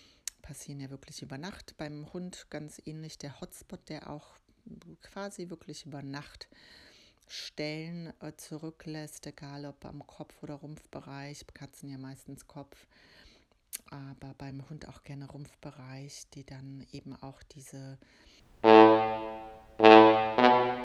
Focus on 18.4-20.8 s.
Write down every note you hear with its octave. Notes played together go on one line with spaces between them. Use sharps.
A2
A2
B2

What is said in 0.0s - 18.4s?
passieren ja wirklich über Nacht. Beim Hund ganz ähnlich der Hotspot, der auch quasi wirklich über Nacht Stellen äh, zurücklässt, egal ob am Kopf- oder Rumpfbereich, Katzen ja meistens Kopf, aber beim Hund auch gerne Rumpfbereich, die dann eben auch diese